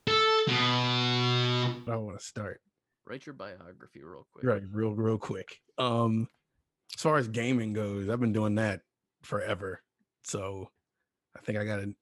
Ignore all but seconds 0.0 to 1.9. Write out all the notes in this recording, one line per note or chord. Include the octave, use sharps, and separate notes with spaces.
A4
B2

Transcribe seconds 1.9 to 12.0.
do I want to start? Write your biography real quick. Right, real real quick. Um, as far as gaming goes, I've been doing that forever. So I think I got an